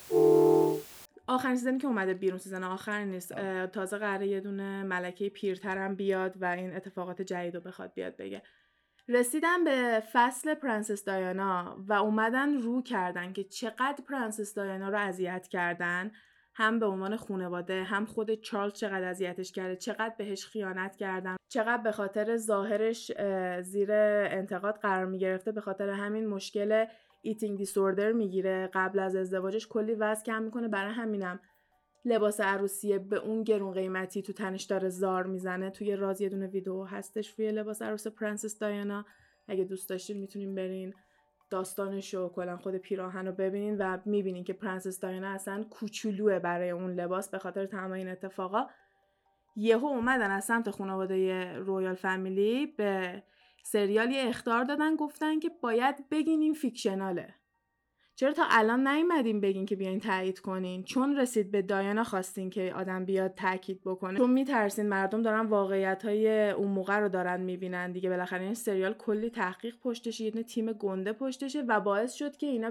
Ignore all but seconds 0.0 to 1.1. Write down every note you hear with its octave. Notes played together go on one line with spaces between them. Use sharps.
D#3 F4 G4 A4